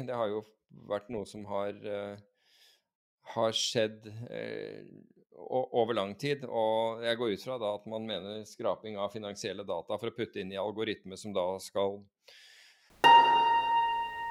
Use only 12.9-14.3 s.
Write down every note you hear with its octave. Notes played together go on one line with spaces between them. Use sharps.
A#5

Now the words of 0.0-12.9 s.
Det har jo vært noe som har, har skjedd over lang tid. Og jeg går ut fra da at man mener skraping av finansielle data for å putte inn i algoritmer som da skal,